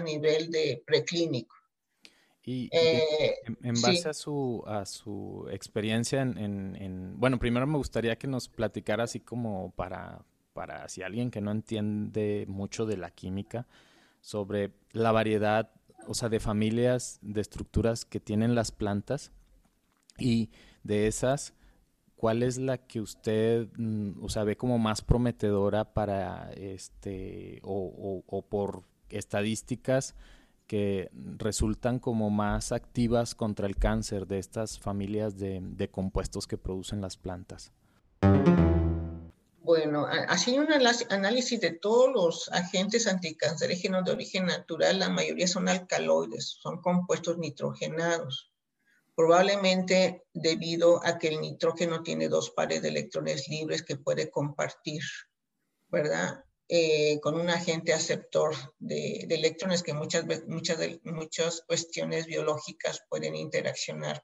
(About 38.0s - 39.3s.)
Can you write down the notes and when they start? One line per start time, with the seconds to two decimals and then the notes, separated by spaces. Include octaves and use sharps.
38.23 G2
38.34 C#3
38.46 F3
38.58 E2